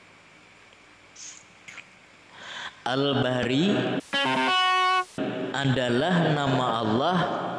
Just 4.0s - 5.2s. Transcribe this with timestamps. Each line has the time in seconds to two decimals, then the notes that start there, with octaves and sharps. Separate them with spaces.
4.14 C#4
4.25 C3
4.36 C3
4.48 F#4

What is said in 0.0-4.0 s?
Al-Bari